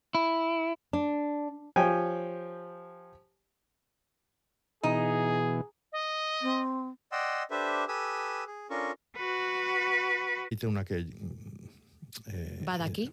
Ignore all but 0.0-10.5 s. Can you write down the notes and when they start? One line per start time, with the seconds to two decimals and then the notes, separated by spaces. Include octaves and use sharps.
0.15 E4
0.93 D4
1.76 F3 G4 C#5 G5 G#5
4.83 B2 E3 D#4 G#4
5.92 D#5
6.42 C4
7.12 D5 D#5 F#5 G5 C6 E6
7.51 D4 G4 A4 B4 C5 E5
7.88 G4 A4 B4 G#5 D#6 E6
8.47 G#4
8.70 C#4 D4 F4 A4 A#4 C#6
9.16 F#4 B4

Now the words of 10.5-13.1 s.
iteunak e, Badaki.